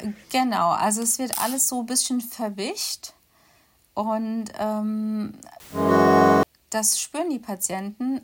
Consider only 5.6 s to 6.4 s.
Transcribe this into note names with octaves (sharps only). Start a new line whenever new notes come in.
F#2 E3 G#3
F#4